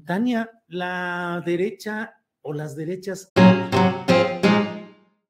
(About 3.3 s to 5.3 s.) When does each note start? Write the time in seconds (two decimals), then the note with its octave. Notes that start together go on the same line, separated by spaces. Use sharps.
3.36 A#2 F#3 C#4 G#4
3.72 C3 D#3 F#3
4.08 F3 C4 F4 G#4
4.43 A#2 F3 G#3 D#4 G#4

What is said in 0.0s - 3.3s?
Tania, la derecha o las derechas